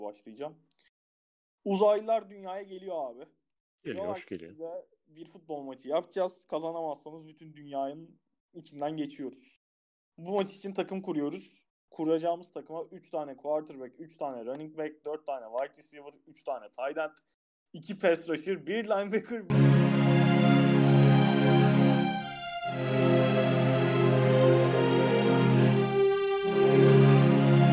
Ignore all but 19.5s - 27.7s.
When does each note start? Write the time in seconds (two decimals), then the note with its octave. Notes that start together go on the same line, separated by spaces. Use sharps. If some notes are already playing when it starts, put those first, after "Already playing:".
Already playing: C#3 F3 G#3
19.77 F5
20.71 G5
21.67 G5
22.14 F5
22.62 C3 F3 G#3 E5
23.57 E5
24.04 C5
24.52 A#4
25.47 G4
26.42 C#3 F3 G#3
27.37 F5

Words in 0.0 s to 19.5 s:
başlayacağım. Uzaylılar dünyaya geliyor abi. Geliyor, hoş geliyor. Bir futbol maçı yapacağız. Kazanamazsanız bütün dünyanın içinden geçiyoruz. Bu maç için takım kuruyoruz. Kuracağımız takıma 3 tane quarterback, 3 tane running back, 4 tane wide receiver, 3 tane tight end, 2 pass rusher, 1 linebacker,